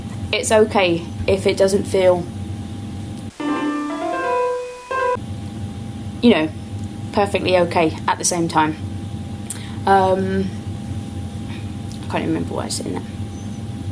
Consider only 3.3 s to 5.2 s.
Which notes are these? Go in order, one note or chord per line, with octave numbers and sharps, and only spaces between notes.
D4
C4
D4
E4
F4
C5
B4
C5
B4